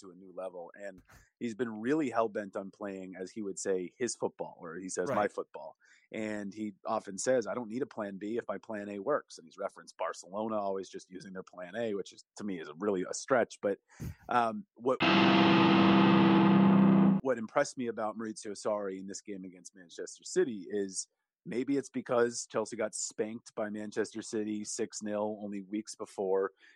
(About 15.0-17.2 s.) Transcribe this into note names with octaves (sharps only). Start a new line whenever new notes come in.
E3 G3 C4 E4 F4